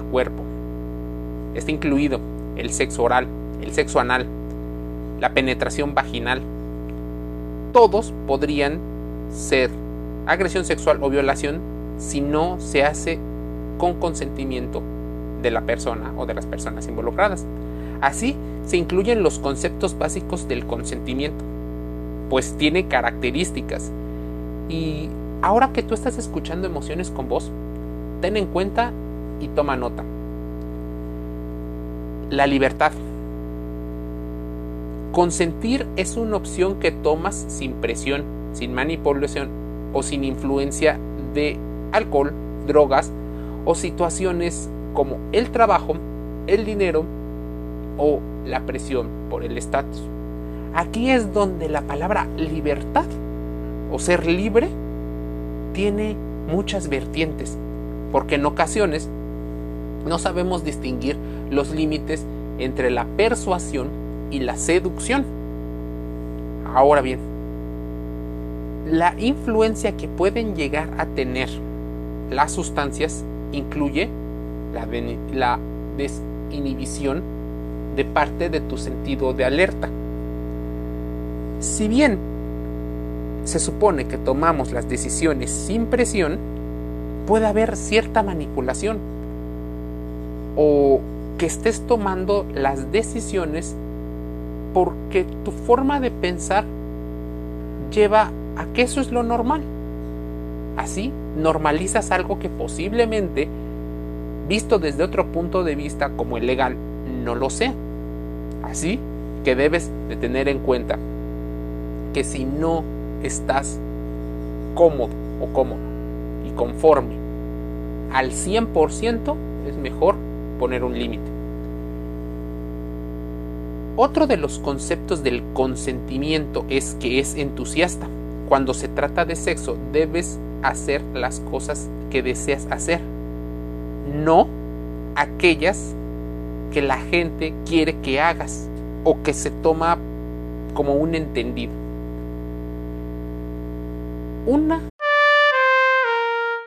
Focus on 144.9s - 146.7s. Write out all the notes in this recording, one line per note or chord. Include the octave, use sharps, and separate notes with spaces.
D5
C5
A#4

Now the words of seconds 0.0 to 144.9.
cuerpo, está incluido el sexo oral, el sexo anal, la penetración vaginal, todos podrían ser agresión sexual o violación si no se hace con consentimiento de la persona o de las personas involucradas. Así se incluyen los conceptos básicos del consentimiento, pues tiene características. Y ahora que tú estás escuchando emociones con voz, ten en cuenta y toma nota. La libertad. Consentir es una opción que tomas sin presión, sin manipulación o sin influencia de alcohol, drogas o situaciones como el trabajo, el dinero o la presión por el estatus. Aquí es donde la palabra libertad o ser libre tiene muchas vertientes, porque en ocasiones no sabemos distinguir los límites entre la persuasión y la seducción. Ahora bien, la influencia que pueden llegar a tener las sustancias incluye la, desinhibición de parte de tu sentido de alerta. Si bien se supone que tomamos las decisiones sin presión, puede haber cierta manipulación o que estés tomando las decisiones porque tu forma de pensar lleva a que eso es lo normal. Así normalizas algo que posiblemente, visto desde otro punto de vista como el legal, no lo sea. Así que debes de tener en cuenta que si no estás cómodo o cómodo y conforme al 100%, es mejor poner un límite. Otro de los conceptos del consentimiento es que es entusiasta. Cuando se trata de sexo, debes hacer las cosas que deseas hacer, no aquellas que la gente quiere que hagas o que se toma como un entendido. Una